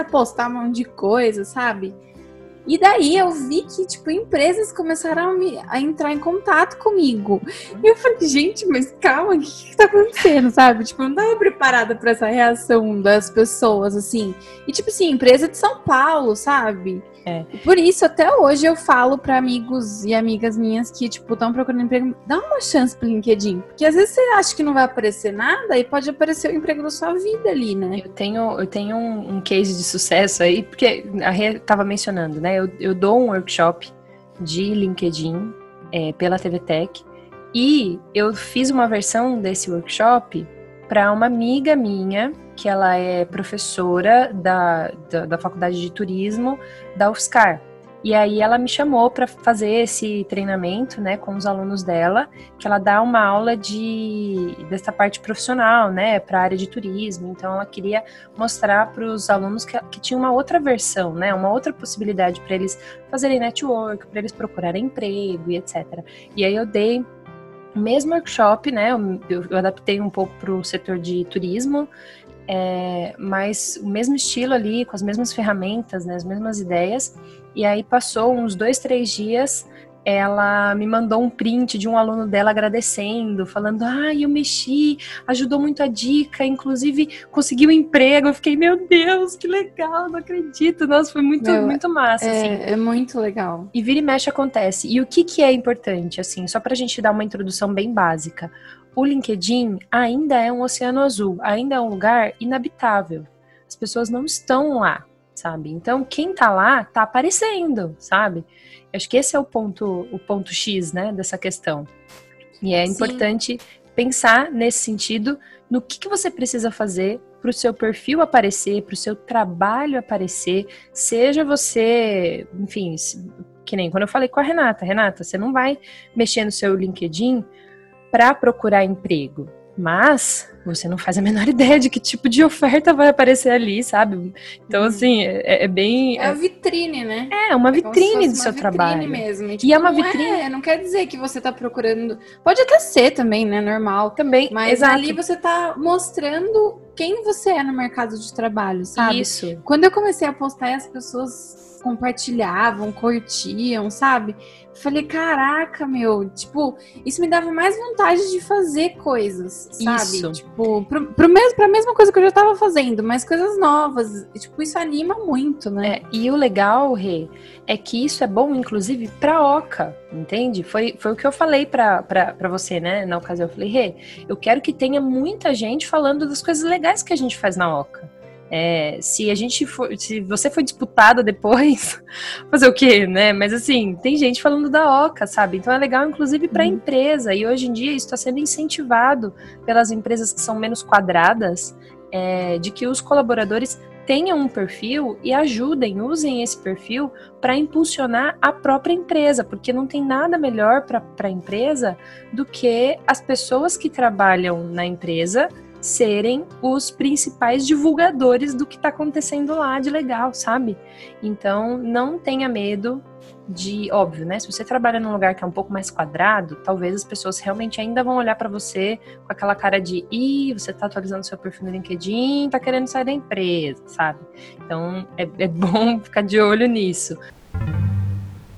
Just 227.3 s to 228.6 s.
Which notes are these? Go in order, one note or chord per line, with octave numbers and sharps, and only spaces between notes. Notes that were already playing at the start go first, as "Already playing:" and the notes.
F2
A2
D#3
G2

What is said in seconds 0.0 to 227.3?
postar um monte de coisa, sabe? E daí eu vi que, tipo, empresas começaram a, me, a entrar em contato comigo. E eu falei, gente, mas calma, o que, que tá acontecendo, sabe? Tipo, eu não tava preparada para essa reação das pessoas, assim. E, tipo assim, empresa de São Paulo, sabe? É. Por isso, até hoje, eu falo para amigos e amigas minhas que, tipo, estão procurando emprego, dá uma chance pro LinkedIn. Porque às vezes você acha que não vai aparecer nada e pode aparecer o emprego da sua vida ali, né? Eu tenho, eu tenho um, um case de sucesso aí, porque a Rê tava mencionando, né? Eu, eu dou um workshop de LinkedIn é, pela TV Tech e eu fiz uma versão desse workshop para uma amiga minha que ela é professora da, da, da faculdade de turismo da UFSCar. E aí ela me chamou para fazer esse treinamento, né, com os alunos dela, que ela dá uma aula de dessa parte profissional, né, para a área de turismo. Então ela queria mostrar para os alunos que, que tinha uma outra versão, né, uma outra possibilidade para eles fazerem network, para eles procurarem emprego e etc. E aí eu dei mesmo workshop, né, eu, eu adaptei um pouco para o setor de turismo é, mas o mesmo estilo ali, com as mesmas ferramentas, né, as mesmas ideias. E aí passou uns dois, três dias, ela me mandou um print de um aluno dela agradecendo, falando: Ah, eu mexi, ajudou muito a dica, inclusive conseguiu um emprego. Eu fiquei, meu Deus, que legal, não acredito. Nossa, foi muito, meu, muito massa. É, assim. é muito legal. E vira e mexe acontece. E o que, que é importante, assim, só pra gente dar uma introdução bem básica. O LinkedIn ainda é um oceano azul, ainda é um lugar inabitável. As pessoas não estão lá, sabe? Então, quem tá lá tá aparecendo, sabe? Acho que esse é o ponto, o ponto X, né, dessa questão. E é Sim. importante pensar nesse sentido, no que, que você precisa fazer para o seu perfil aparecer, para o seu trabalho aparecer, seja você, enfim, que nem quando eu falei com a Renata, Renata, você não vai mexer no seu LinkedIn para procurar emprego, mas você não faz a menor ideia de que tipo de oferta vai aparecer ali, sabe? Então, uhum. assim, é, é, bem. É a vitrine, né? É, uma é vitrine do seu vitrine trabalho. mesmo. E, tipo, e é uma não vitrine. É, não quer dizer que você tá procurando. Pode até ser também, né? Normal. Também. Mas exato. ali você tá mostrando quem você é no mercado de trabalho, sabe? Isso. Quando eu comecei a postar, as pessoas compartilhavam, curtiam, sabe? Falei, caraca, meu, tipo, isso me dava mais vontade de fazer coisas, sabe? Isso. Tipo, pro, pro mesmo, pra mesma coisa que eu já tava fazendo, mas coisas novas. Tipo, isso anima muito, né? É, e o legal, Rê, é que isso é bom, inclusive, pra Oca, entende? Foi, foi o que eu falei pra, pra, pra você, né? Na ocasião, eu falei, Rê, eu quero que tenha muita gente falando das coisas legais que a gente faz na Oca. É, se a gente for, se você foi disputado depois, fazer o quê, né? Mas assim, tem gente falando da OCA, sabe? Então é legal, inclusive, para a uhum. empresa. E hoje em dia isso está sendo incentivado pelas empresas que são menos quadradas, é, de que os colaboradores tenham um perfil e ajudem, usem esse perfil para impulsionar a própria empresa, porque não tem nada melhor para a empresa do que as pessoas que trabalham na empresa serem os principais divulgadores do que está acontecendo lá de legal, sabe? Então, não tenha medo de, óbvio, né? Se você trabalha num lugar que é um pouco mais quadrado, talvez as pessoas realmente ainda vão olhar para você com aquela cara de, ih, você tá atualizando seu perfil no LinkedIn, tá querendo sair da empresa, sabe? Então é, é bom ficar de olho nisso.